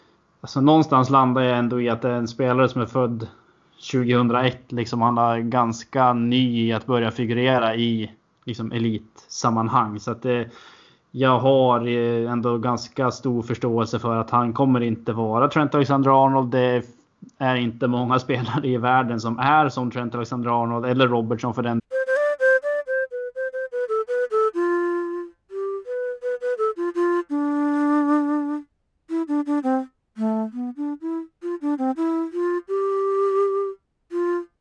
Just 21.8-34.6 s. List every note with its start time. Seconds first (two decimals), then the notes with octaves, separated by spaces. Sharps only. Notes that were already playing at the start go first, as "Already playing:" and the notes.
21.92 C5
22.07 C5
22.16 D5
22.40 C5
22.63 D5
22.87 C5
23.12 B4
23.35 C5
23.53 C5
23.72 B4
23.89 A4
24.08 B4
24.31 A4
24.55 F4
25.51 G4
25.86 B4
26.22 B4
26.41 B4
26.58 A4
26.77 F4
26.95 F4
27.30 D4
29.10 E4
29.28 D4
29.46 D4
29.63 C4
30.17 A3
30.53 B3
30.77 D4
31.01 E4
31.43 F4
31.62 D4
31.78 C4
31.97 E4
32.33 F4
32.68 G4
34.12 F4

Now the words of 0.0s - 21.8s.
alltså, någonstans landar jag ändå i att det är en spelare som är född 2001. Liksom, han är ganska ny i att börja figurera i liksom, elitsammanhang. Så att det, jag har ändå ganska stor förståelse för att han kommer inte vara Trent Alexander-Arnold. Det är inte många spelare i världen som är som Trent Alexander-Arnold eller Robertson för den